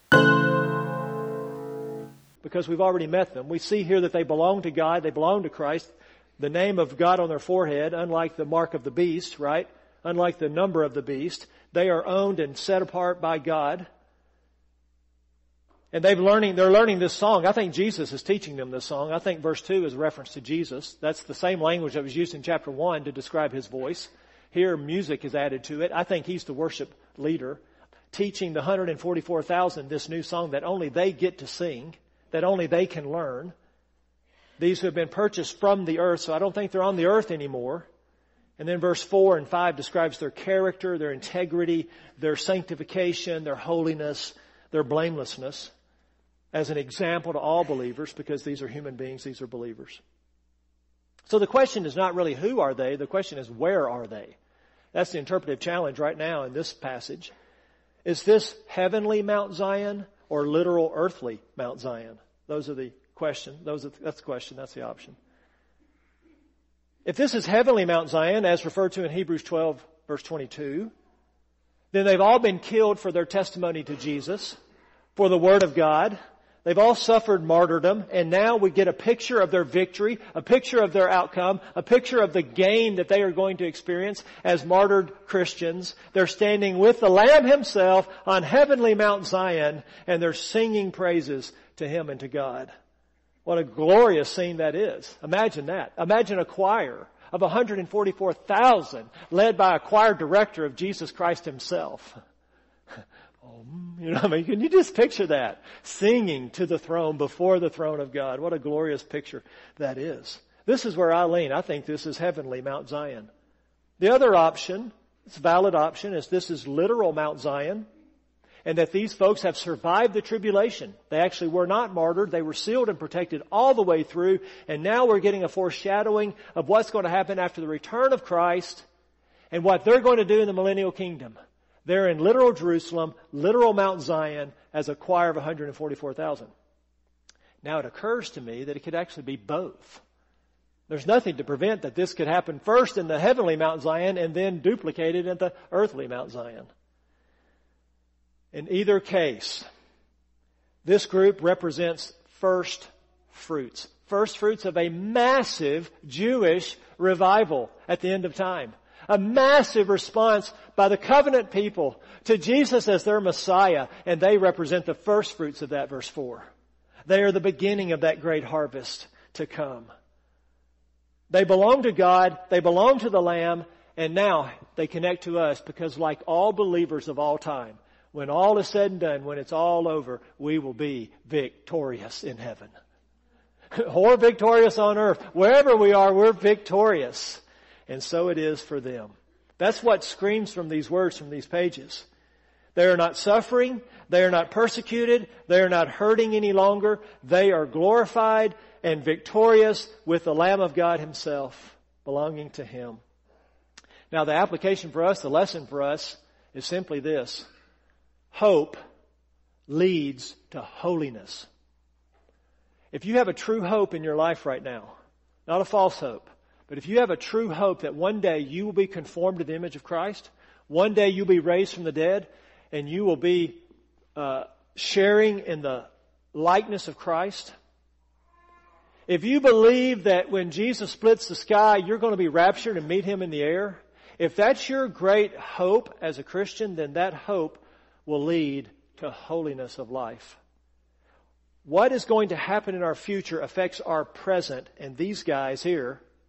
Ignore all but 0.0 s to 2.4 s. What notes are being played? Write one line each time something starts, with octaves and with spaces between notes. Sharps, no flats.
C#3 E3 A3 C5 F#6